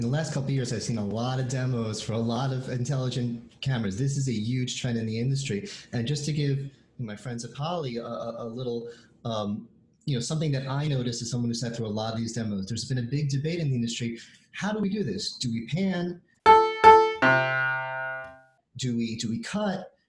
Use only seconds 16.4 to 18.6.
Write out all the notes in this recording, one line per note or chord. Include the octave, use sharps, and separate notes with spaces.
A4
A4
C3